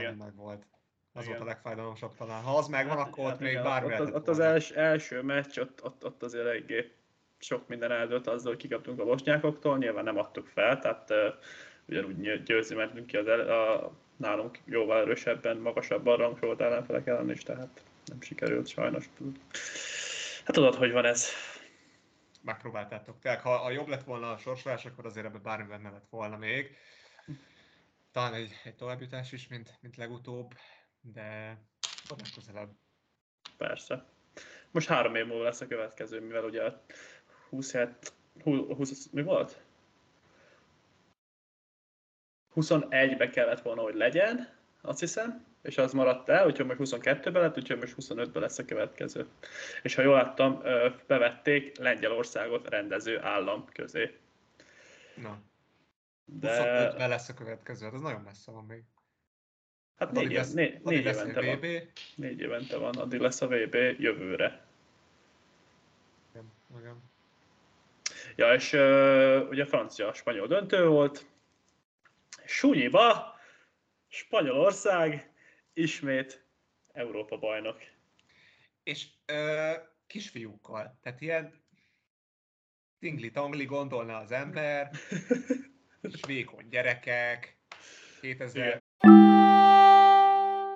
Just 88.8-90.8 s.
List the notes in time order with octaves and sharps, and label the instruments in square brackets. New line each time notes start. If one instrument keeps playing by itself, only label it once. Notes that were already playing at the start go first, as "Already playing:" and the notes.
[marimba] G#3 E4 E6 [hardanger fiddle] G4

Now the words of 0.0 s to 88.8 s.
majdnem meg volt. Az Igen. volt a legfájdalmasabb talán. Ha az megvan, Hát, akkor ott hát még igen, bármi ott, lehetett ott, ott az els, első meccs, ott, ott, ott azért eléggé sok minden eldőlt azzal, hogy kikaptunk a bosnyákoktól, nyilván nem adtuk fel, tehát uh, ugyanúgy győzni mentünk ki az el, a, nálunk jóval erősebben, magasabban rangsolt ellenfelek ellen is, tehát nem sikerült sajnos. Hát tudod, hogy van ez. megpróbáltátok. Tehát ha, ha jobb lett volna a sorsolás, akkor azért ebben bármi benne lett volna még. Talán egy, egy továbbjutás is, mint, mint legutóbb, de a legközelebb. Persze. Most három év múlva lesz a következő, mivel ugye a 27, 20, 20 mi volt? 21-be kellett volna, hogy legyen, azt hiszem, és az maradt el, úgyhogy most 22-ben lett, úgyhogy most 25-ben lesz a következő. És ha jól láttam, bevették Lengyelországot rendező állam közé. Na, De 25-ben lesz a következő, hát az nagyon messze van még. hát négy, lesz, négy, négy évente van. Négy évente van, addig lesz a VB jövőre. Igen, igen. Ja, és uh, ugye francia-spanyol döntő volt. Sunyiba Spanyolország ismét Európa bajnok. És ö, kisfiúkkal, tehát ilyen tingli-tangli gondolna az ember, és vékony gyerekek, 2000, Igen.